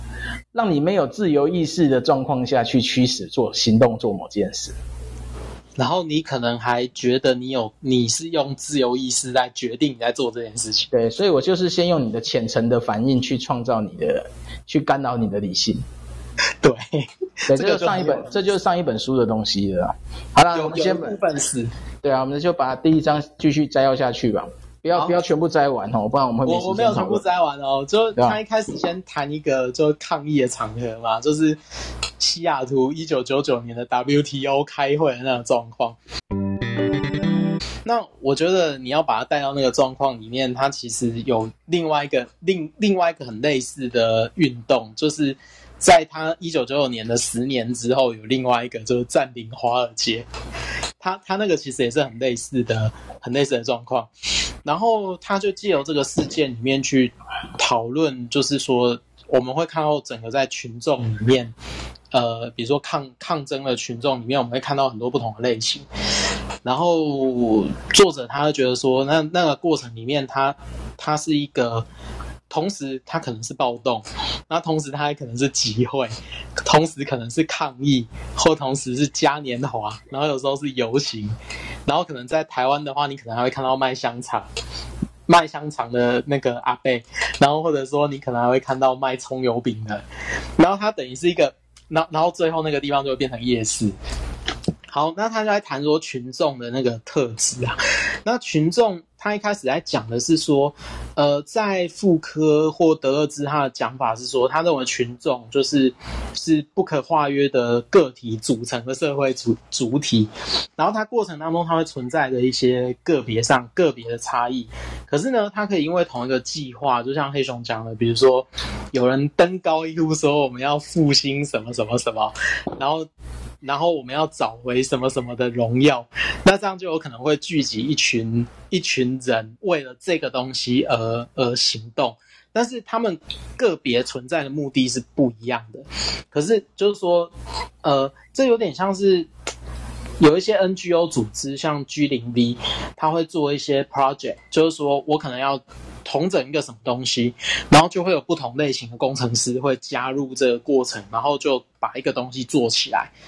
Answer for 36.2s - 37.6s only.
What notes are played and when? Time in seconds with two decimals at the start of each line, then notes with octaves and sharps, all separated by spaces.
36.31 G2 G3
36.61 A#2
36.77 D4 G4 D5
36.93 C#3
37.03 C#3
37.14 D3
37.23 E3 G3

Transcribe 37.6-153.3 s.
那我觉得你要把它带到那个状况里面，它其实有另外一个另另外一个很类似的运动，就是。在他一九九九年的十年之后，有另外一个就是占领华尔街，他他那个其实也是很类似的、很类似的状况。然后他就借由这个事件里面去讨论，就是说我们会看到整个在群众里面，呃，比如说抗抗争的群众里面，我们会看到很多不同的类型。然后作者他会觉得说，那那个过程里面他，他他是一个。同时，它可能是暴动，那同时它还可能是集会，同时可能是抗议，或同时是嘉年华，然后有时候是游行，然后可能在台湾的话，你可能还会看到卖香肠、卖香肠的那个阿贝，然后或者说你可能还会看到卖葱油饼的，然后它等于是一个，然后然后最后那个地方就会变成夜市。好，那他就在谈说群众的那个特质啊，那群众他一开始在讲的是说，呃，在妇科或德勒兹他的讲法是说，他认为群众就是是不可化约的个体组成的社会主主体，然后它过程当中它会存在着一些个别上个别的差异，可是呢，它可以因为同一个计划，就像黑熊讲的，比如说有人登高一呼说我们要复兴什么什么什么，然后。然后我们要找回什么什么的荣耀，那这样就有可能会聚集一群一群人，为了这个东西而而行动，但是他们个别存在的目的是不一样的。可是就是说，呃，这有点像是 有一些 NGO 组织，像 G 零 V，他会做一些 project，就是说我可能要。统整一个什么东西，然后就会有不同类型的工程师会加入这个过程，然后就把一个东西做起来。